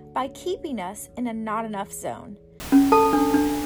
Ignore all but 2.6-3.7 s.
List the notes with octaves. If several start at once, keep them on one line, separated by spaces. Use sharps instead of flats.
C#4
A4 A5
D4
D4